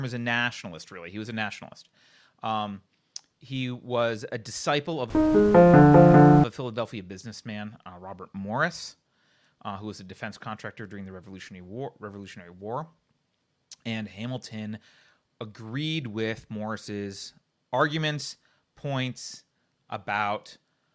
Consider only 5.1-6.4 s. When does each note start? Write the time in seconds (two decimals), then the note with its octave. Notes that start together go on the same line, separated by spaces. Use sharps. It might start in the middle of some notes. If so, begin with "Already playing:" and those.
5.15 D#4
5.34 G#3
5.54 F3
5.73 D3
5.94 F3
6.14 D3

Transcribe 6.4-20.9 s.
a Philadelphia businessman, uh, Robert Morris, uh, who was a defense contractor during the Revolutionary War. Revolutionary War, and Hamilton agreed with Morris's arguments, points about